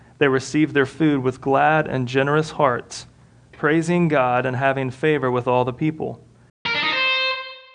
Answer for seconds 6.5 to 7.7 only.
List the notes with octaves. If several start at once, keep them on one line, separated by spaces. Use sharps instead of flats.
A#4
D4
D#4
C5